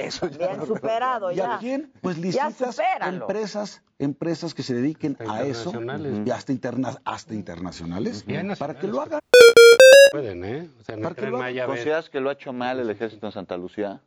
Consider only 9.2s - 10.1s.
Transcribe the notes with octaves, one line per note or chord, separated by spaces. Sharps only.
B4
A#4
A#4
C5
C#5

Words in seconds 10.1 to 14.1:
Pueden, ¿eh? o sea, para que lo hagan. ¿Consideras que lo ha hecho mal el ejército en Santa Lucía?